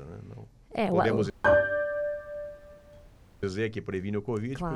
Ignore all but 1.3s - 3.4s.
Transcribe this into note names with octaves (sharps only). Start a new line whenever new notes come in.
D5 G6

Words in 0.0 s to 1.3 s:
Né? Não, é, podemos o...